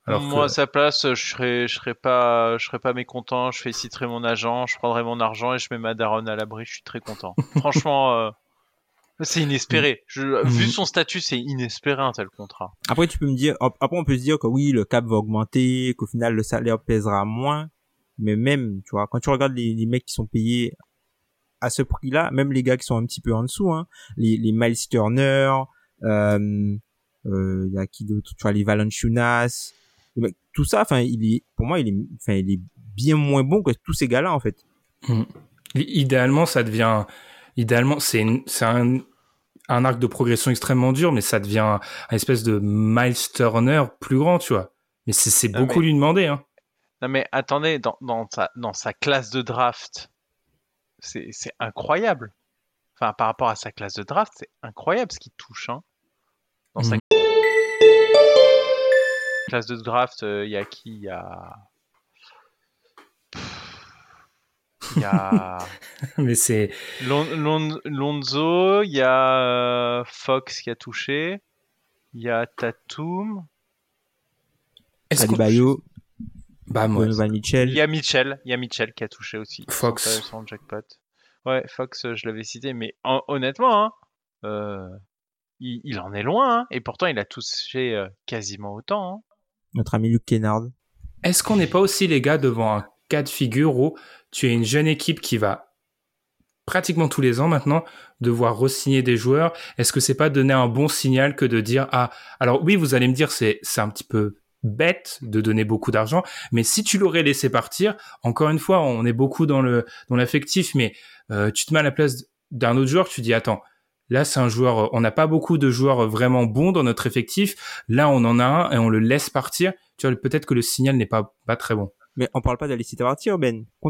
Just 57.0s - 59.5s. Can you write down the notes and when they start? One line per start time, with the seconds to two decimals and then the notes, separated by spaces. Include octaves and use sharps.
57.11 A4
57.43 B6
57.81 A4
58.14 D5
58.36 C5
58.92 A6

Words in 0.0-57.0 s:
Alors Moi, à sa place, je serais, je serais pas, je serais pas mécontent. Je féliciterais mon agent, je prendrais mon argent et je mets ma daronne à l'abri. Je suis très content. Franchement, euh, c'est inespéré. Je, Vu mhm. son statut, c'est inespéré un tel contrat. Après, tu peux me dire, après on peut se dire que oui, le cap va augmenter, qu'au final le salaire pèsera moins. Mais même, tu vois, quand tu regardes les, les mecs qui sont payés à ce prix-là, même les gars qui sont un petit peu en dessous, hein, les, les Miles Turner, euh, euh, y a qui d'autre tu vois les Valanciunas tout ça enfin il est pour moi il est enfin il est bien moins bon que tous ces gars-là en fait hmm. idéalement ça devient idéalement c'est un un arc de progression extrêmement dur mais ça devient un, espèce de Miles Turner plus grand tu vois mais c'est beaucoup lui demander hein non mais attendez dans dans sa dans sa classe de draft c'est incroyable enfin par rapport à sa classe de draft c'est incroyable ce qui touche hein dans sa mhm.